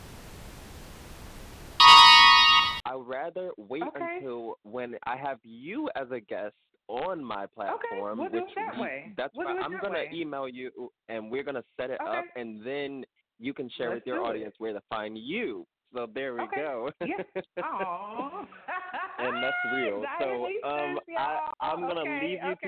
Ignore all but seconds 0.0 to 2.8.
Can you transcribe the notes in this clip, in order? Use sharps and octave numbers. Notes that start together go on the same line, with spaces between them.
A#5 B5 C#6 D#6